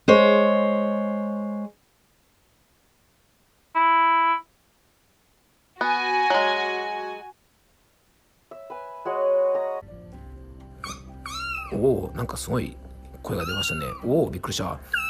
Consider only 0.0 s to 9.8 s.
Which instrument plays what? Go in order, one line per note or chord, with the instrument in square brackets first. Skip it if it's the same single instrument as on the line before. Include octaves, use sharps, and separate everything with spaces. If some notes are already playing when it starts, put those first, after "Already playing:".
[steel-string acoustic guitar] G#3 C5 C#5
[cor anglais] E4
[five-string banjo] B3 [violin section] F#4 G#5
[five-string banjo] F#3 G#3
[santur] E5
B4 G#5
G#3 F#4 C#5 D#5
D#5 A#5